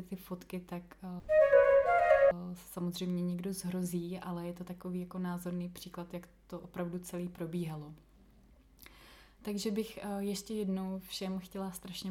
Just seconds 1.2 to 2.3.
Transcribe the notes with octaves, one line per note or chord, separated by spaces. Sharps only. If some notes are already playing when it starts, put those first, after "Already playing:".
D#5
C#5
B4
C#5
F5
D#5
C#5